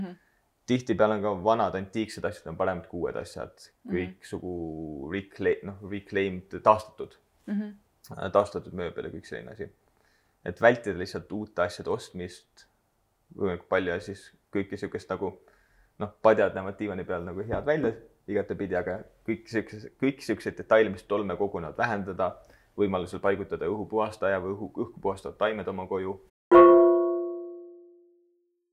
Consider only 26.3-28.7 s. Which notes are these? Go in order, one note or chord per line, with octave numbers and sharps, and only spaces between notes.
F4 B4 C5 E5 C#6